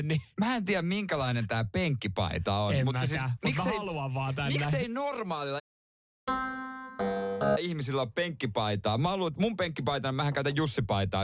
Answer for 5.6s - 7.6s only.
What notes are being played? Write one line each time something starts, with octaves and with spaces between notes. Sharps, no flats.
C4
G2
C#2